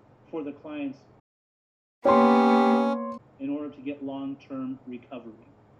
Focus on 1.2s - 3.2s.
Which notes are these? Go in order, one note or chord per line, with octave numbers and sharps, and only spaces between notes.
A#3 B3 C#4 G4 C#5 C6